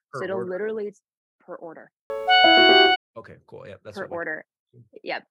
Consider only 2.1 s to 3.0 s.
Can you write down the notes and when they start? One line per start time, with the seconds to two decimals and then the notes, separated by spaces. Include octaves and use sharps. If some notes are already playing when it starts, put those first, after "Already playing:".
Already playing: A4 C#5
2.27 F#5
2.44 E4
2.57 F#4
2.69 G4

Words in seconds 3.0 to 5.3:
Okay, cool. Yeah, that's per order. Yep.